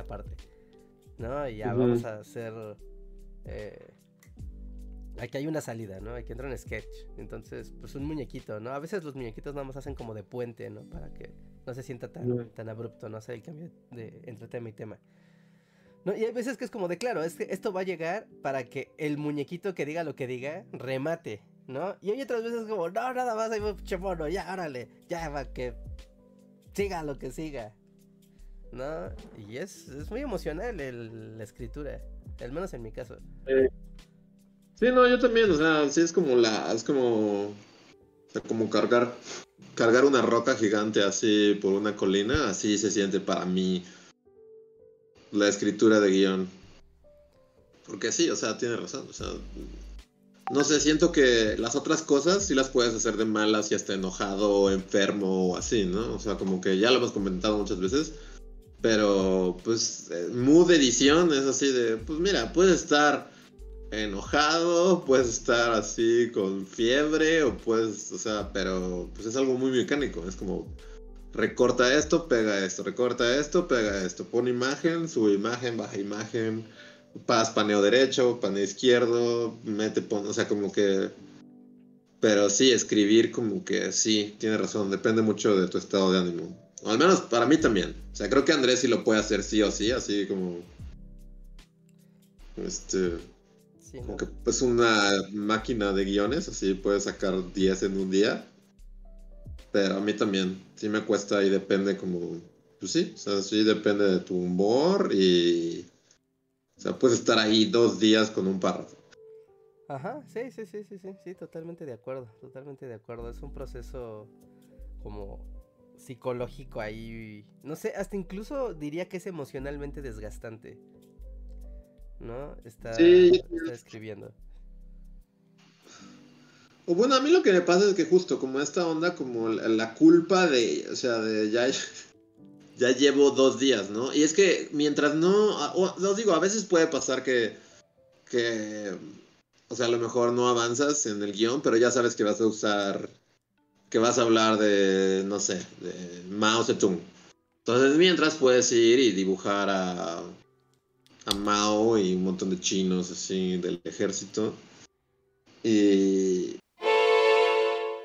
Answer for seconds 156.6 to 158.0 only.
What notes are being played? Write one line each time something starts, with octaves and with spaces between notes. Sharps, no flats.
F4 A4 B4 C#5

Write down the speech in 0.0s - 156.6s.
parte, ¿no? Y ya vamos a hacer... Eh, aquí hay una salida, ¿no? Aquí entra un sketch. Entonces, pues un muñequito, ¿no? A veces los muñequitos nada más hacen como de puente, ¿no? Para que no se sienta tan, tan abrupto, no sé, el cambio de entre tema y tema. ¿No? Y hay veces que es como de, claro, es que esto va a llegar para que el muñequito que diga lo que diga remate, ¿no? Y hay otras veces como, no, nada más, hay mono, ya, órale, ya, va, que siga lo que siga, ¿no? Y es, es muy emocional el, la escritura, al menos en mi caso. Sí, no, yo también, o sea, sí es como la, es como, o sea, como cargar, cargar una roca gigante así por una colina, así se siente para mí la escritura de guion. Porque sí, o sea, tiene razón, o sea, no sé, siento que las otras cosas sí las puedes hacer de malas y hasta enojado enfermo o así, ¿no? O sea, como que ya lo hemos comentado muchas veces. Pero, pues, mood edición es así de, pues mira, puede estar enojado, puedes estar así con fiebre o puedes, o sea, pero pues es algo muy mecánico, es como recorta esto, pega esto, recorta esto, pega esto, pone imagen, sube imagen, baja imagen, paz, paneo derecho, paneo izquierdo, mete, pone, o sea, como que... Pero sí, escribir como que sí, tiene razón, depende mucho de tu estado de ánimo. O al menos para mí también. O sea, creo que Andrés sí lo puede hacer sí o sí, así como... Este como que es una máquina de guiones, así puedes sacar 10 en un día. Pero a mí también, sí me cuesta y depende como, pues sí, o sea, sí depende de tu humor y, o sea, puedes estar ahí dos días con un párrafo. Ajá, sí, sí, sí, sí, sí, sí, totalmente de acuerdo, totalmente de acuerdo. Es un proceso como psicológico ahí, no sé, hasta incluso diría que es emocionalmente desgastante. ¿no? Está, escribiendo. O bueno, a mí lo que me pasa es que justo como esta onda, como la, culpa de, o sea, de ya, ya llevo dos días, ¿no? Y es que mientras no, os digo, a veces puede pasar que, que, o sea, a lo mejor no avanzas en el guion, pero ya sabes que vas a usar, que vas a hablar de, no sé, de Mao Zedong. Entonces, mientras puedes ir y dibujar a a Mao y un montón de chinos así del ejército. Y,